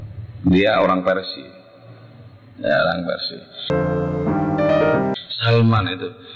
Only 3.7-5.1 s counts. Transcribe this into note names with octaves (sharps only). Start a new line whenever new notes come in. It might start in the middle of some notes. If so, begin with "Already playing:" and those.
Already playing: G1 F2 D3 C5
G#1 G2 D#3 G3
D5
D#5
A#4
C3 G3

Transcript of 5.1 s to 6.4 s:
Salman itu